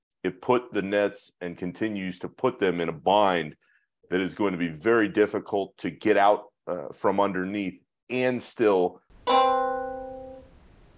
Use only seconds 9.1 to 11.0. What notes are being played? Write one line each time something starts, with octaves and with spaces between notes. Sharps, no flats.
C4 B4